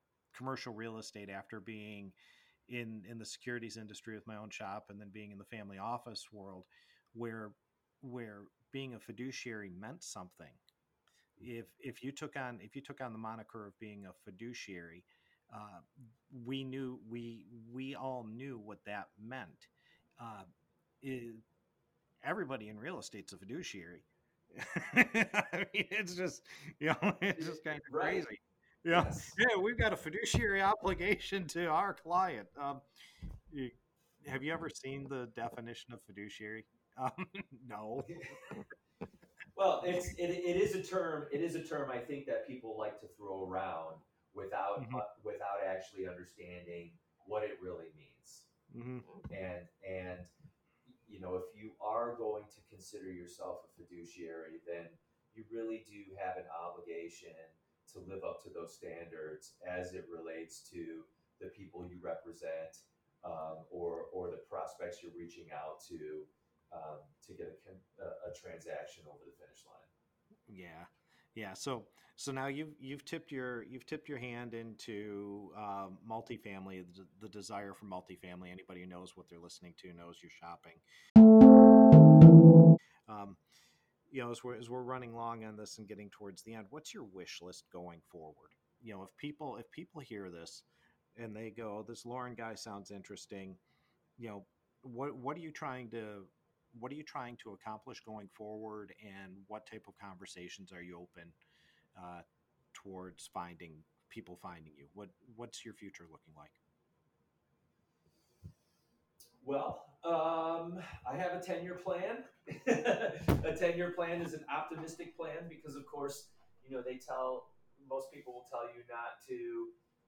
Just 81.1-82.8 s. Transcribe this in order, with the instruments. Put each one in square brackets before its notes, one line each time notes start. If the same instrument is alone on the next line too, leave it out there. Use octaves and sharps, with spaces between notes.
[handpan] A3
C4
D#3
E3